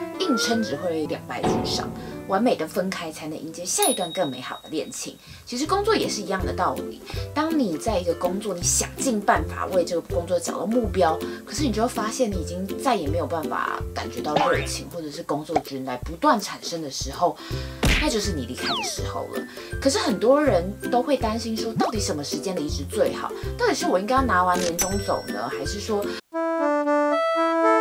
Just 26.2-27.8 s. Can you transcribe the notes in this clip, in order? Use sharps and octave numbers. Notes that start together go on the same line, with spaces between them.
E4
D4
D4
E5
E4
A4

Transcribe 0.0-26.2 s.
硬撑只会两败俱伤，完美的分开才能迎接下一段更美好的恋情。其实工作也是一样的道理。当你在一个工作，你想尽办法为这个工作找到目标，可是你就会发现你已经再也没有办法感觉到热情，或者是工作倦怠不断产生的时候，那就是你离开的时候了。可是很多人都会担心说，到底什么时间离职最好？到底是我应该要拿完年终走呢，还是说